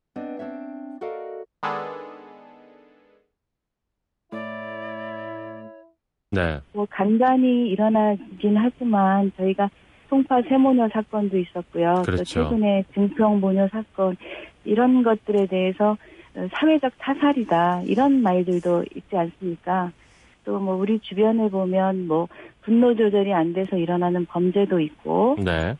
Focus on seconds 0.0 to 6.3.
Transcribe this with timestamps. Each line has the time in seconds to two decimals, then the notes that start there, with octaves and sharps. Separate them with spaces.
0.16 B3 C4 D4 D#5
0.39 C4 D4 C#5 E5
1.01 F#4 A4 A#4 D5 D#5 F5
1.63 D#3 G#3 B3 D4 G#4 A4
4.32 A2 E4 C#5 D5